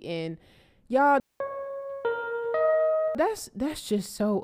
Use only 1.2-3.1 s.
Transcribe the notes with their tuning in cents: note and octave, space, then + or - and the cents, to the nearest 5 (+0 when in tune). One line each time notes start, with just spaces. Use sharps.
C#5 -10
A#4 +5
D#5 +25